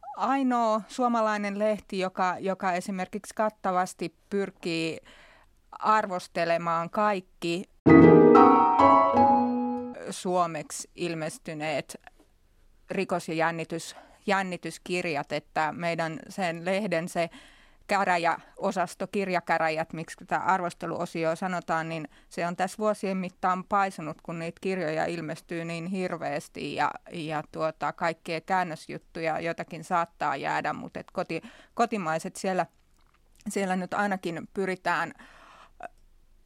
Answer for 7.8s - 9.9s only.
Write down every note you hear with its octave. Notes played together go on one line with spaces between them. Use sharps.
F#1 E3 A#3 F#4 D#6 B6
A#3 B3 D4 D#4 G4 G#4
F#5 G5 A#5 C#6 D#6 E6
C#5 E5 G#5 B5 C#6
B3 G#5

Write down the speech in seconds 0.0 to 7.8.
ainoa suomalainen lehti, joka, joka esimerkiksi kattavasti pyrkii arvostelemaan kaikki